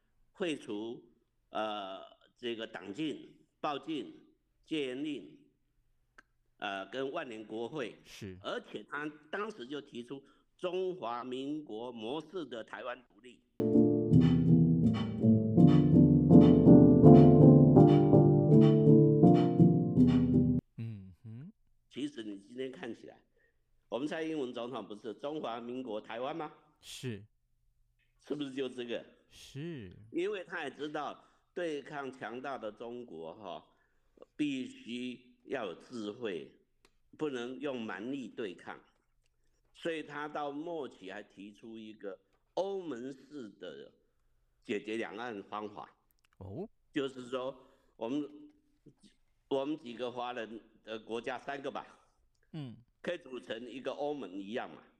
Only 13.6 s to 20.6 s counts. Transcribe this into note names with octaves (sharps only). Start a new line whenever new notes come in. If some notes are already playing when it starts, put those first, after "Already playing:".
Already playing: A#2 A3 D4 F4
A#2 A3 D4 F4
E2 C3 E3 A#3
E2 C3 E3 A#3
A2 G3 A#3
A2 G3 A#3
E2 D3 F3 A#3 D4
E2 D3 F3 A#3 D4
E2 C3 F3 A3 D4
E2 C3 F3 A3 D4
E2 D3 A3 C4 F4
E2 D3 A3 C4 F4
D3 G3 D4 F4
D3 G3 D4 F4
D3 A3 E4
D3 A3 E4
C3 F3 A#3 D4 F4
C3 F3 A#3 D4 F4
E2 C3 G3
E2 C3 G3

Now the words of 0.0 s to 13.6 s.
废除呃这个党禁、报禁、戒严令。呃，跟万年国会是，而且他当时就提出中华民国模式的台湾独立。